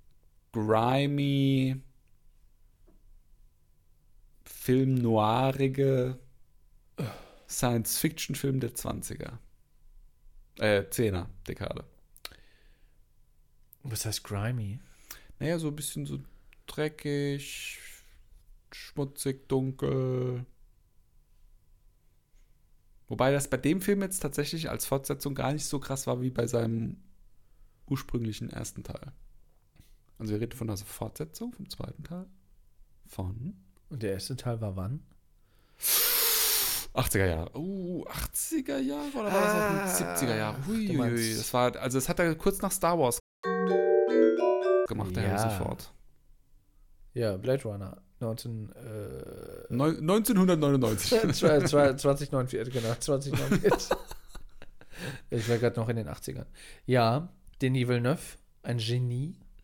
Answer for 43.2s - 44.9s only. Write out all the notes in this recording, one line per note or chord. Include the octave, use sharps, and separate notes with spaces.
F#3 G4 A#4 C#6
F#4 G4 A4 A#4 D5 G5
B3 E4 G4 A4 B4 C#5
F4
F#4 D5 D#5 F5 B5
F#4 G4 D5 E5 D6